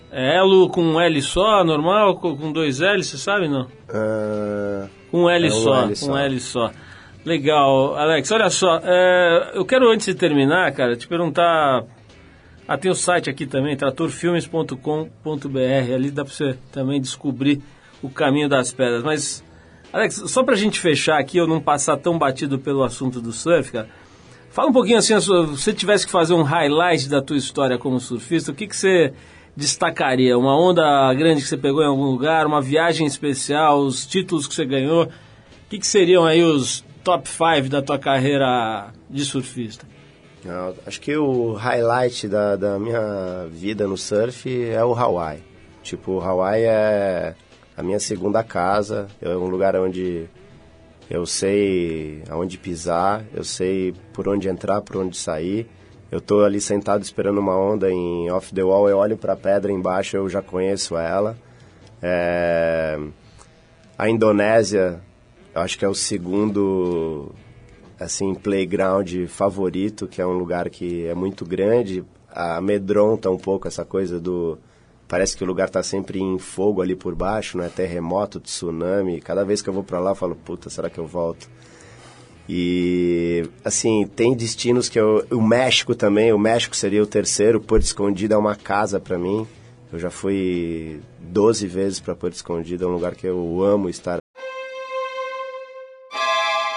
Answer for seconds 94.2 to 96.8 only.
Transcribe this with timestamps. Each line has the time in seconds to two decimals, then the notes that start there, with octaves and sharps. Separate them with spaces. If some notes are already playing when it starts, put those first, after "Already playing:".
94.38 C5
96.14 E5 G#5 C6 D6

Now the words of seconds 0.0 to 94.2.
É Elo com um L só, normal, com dois L, você sabe não? Ah, Com um L É um só, L com um só. L só. Legal, Alex, olha só, é, eu quero antes de terminar, cara, te perguntar. Ah, tem o site aqui também, tratorfilmes.com.br, ali dá pra você também descobrir o caminho das pedras. Mas, Alex, só pra gente fechar aqui, eu não passar tão batido pelo assunto do surf, cara, fala um pouquinho assim, a se você tivesse que fazer um highlight da tua história como surfista, o que, que você destacaria? Uma onda grande que você pegou em algum lugar, uma viagem especial, os títulos que você ganhou? O que, que seriam aí os top 5 da tua carreira de surfista? Acho que o highlight da, da minha vida no surf é o Hawaii. Tipo, o Hawaii é a minha segunda casa, é um lugar onde eu sei aonde pisar, eu sei por onde entrar, por onde sair. Eu tô ali sentado esperando uma onda em off the wall, eu olho para a pedra embaixo, eu já conheço ela. É, A Indonésia, eu acho que é o segundo assim playground favorito, que é um lugar que é muito grande, amedronta um pouco essa coisa do parece que o lugar está sempre em fogo ali por baixo, né? Terremoto, tsunami. Cada vez que eu vou para lá, eu falo, puta, será que eu volto? E assim, tem destinos que eu, o México também, o México seria o terceiro, Porto Escondido é uma casa para mim. Eu já fui 12 vezes para Porto Escondido, é um lugar que eu amo estar